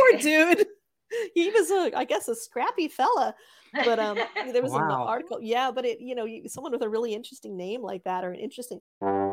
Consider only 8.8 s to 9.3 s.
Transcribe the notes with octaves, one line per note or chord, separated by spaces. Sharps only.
G2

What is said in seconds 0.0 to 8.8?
poor dude. dude. He was a, I guess, a scrappy fella. But um, there was an article, yeah. But it, you know, you, someone with a really interesting name like that or an interesting